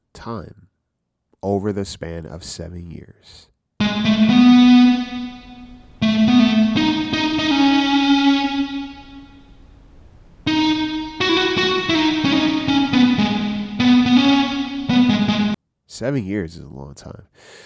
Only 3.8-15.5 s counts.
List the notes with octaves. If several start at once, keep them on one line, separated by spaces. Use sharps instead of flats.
G#3
A3
B3
A3
B3
A3
D#4
D#4
D#4
C#4
D#4
F#4
E4
F#4
F#4
E4
D#4
C#4
D#4
C#4
B3
G#3
B3
B3
C#4
B3
G#3
G#3